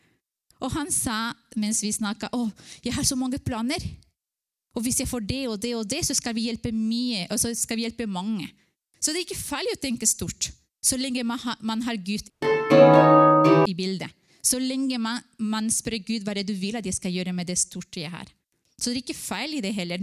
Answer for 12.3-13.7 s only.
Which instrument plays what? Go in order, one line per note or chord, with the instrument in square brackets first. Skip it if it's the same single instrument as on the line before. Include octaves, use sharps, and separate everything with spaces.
[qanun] A4 C6
D#3 B3 C#4 E4
D#4 C#5
E3 G4 C#6